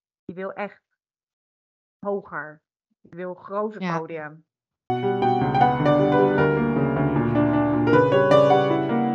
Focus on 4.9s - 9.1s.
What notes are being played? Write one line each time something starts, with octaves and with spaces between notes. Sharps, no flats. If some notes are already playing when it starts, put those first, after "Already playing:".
Already playing: B2 F#5
G3
B2 G5
C#2
G5
B3 F#5
D3
D5
G3
B4
G3
D2 A#4
A#3
C#3
D2
A#2
D4
D4
A#2
A#4
C#3 B4
G3 C#5
C#3 D5
G3 F#5
E4
A#3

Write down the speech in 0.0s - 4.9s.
Je wil echt hoger. Je wil groter podium.